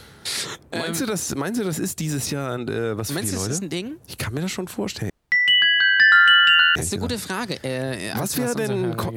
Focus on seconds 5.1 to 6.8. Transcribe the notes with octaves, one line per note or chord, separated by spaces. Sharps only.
B6
F#7
G#6
G6
A6
F6
F#7
F7
F#6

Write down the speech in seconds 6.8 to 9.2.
Das ist eine gute Frage. Äh, Was wäre denn ein Ko.